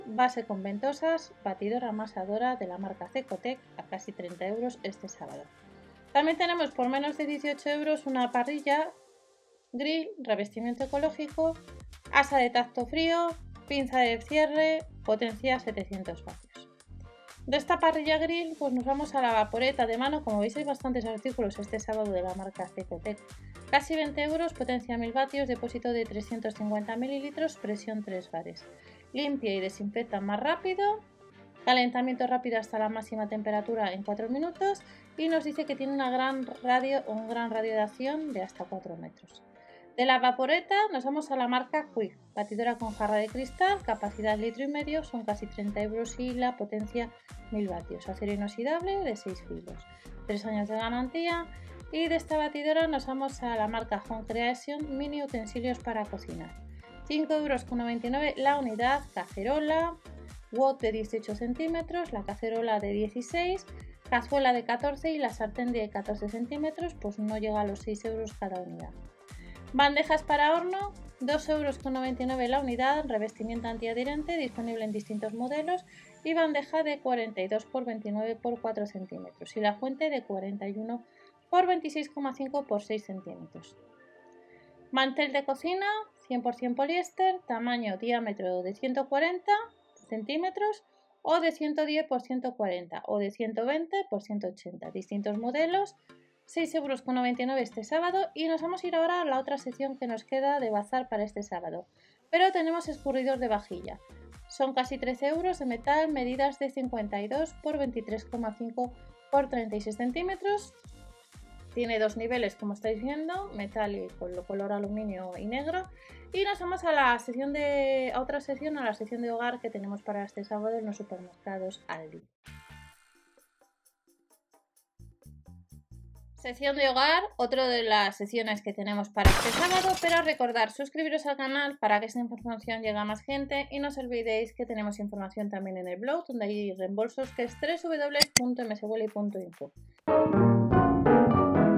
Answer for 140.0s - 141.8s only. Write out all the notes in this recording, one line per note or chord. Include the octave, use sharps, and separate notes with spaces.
D#4 A4 C#5 D#5
A#2 G3
A1 F#2 F4 F#5
D3 A#3 B3 G#4 A#4 G5
F#2 D5
E3 G#3 B3 E4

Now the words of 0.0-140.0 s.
base con ventosas, batidora amasadora de la marca Cecotec a casi 30 euros este sábado. También tenemos por menos de 18 euros una parrilla, grill, revestimiento ecológico, asa de tacto frío, pinza de cierre, potencia 700 vatios. De esta parrilla grill, pues nos vamos a la vaporeta de mano. Como veis, hay bastantes artículos este sábado de la marca Cecotec. Casi 20 euros, potencia 1000 vatios, depósito de 350 mililitros, presión 3 bares. Limpia y desinfecta más rápido. Calentamiento rápido hasta la máxima temperatura en 4 minutos. Y nos dice que tiene una gran radio, un gran radio de acción de hasta 4 metros. De la vaporeta nos vamos a la marca Quick, batidora con jarra de cristal, capacidad litro y medio, son casi 30 euros y la potencia 1000 vatios, acero inoxidable de 6 filos, 3 años de garantía. Y de esta batidora nos vamos a la marca Home Creation mini utensilios para cocinar, 5,99 euros la unidad, cacerola, watt de 18 centímetros, la cacerola de 16 cazuela de 14 y la sartén de 14 centímetros, pues no llega a los 6 euros cada unidad. Bandejas para horno, 2,99 euros la unidad, revestimiento antiadherente, disponible en distintos modelos y bandeja de 42 x 29 x 4 centímetros y la fuente de 41 x 26,5 x 6 centímetros. Mantel de cocina, 100% poliéster, tamaño diámetro de 140 centímetros o de 110 x 140 o de 120 x 180, distintos modelos 6,99 euros este sábado y nos vamos a ir ahora a la otra sección que nos queda de bazar para este sábado. Pero tenemos escurridor de vajilla. Son casi 13 euros de metal, medidas de 52 por 23,5 por 36 centímetros. Tiene dos niveles, como estáis viendo, metal y color aluminio y negro. Y nos vamos a la sección de otra sección, a la sección de hogar que tenemos para este sábado en los supermercados Aldi. Sección de hogar, otra de las secciones que tenemos para este sábado, pero recordar suscribiros al canal para que esta información llegue a más gente y no os olvidéis que tenemos información también en el blog donde hay reembolsos que es www.mswelly.info.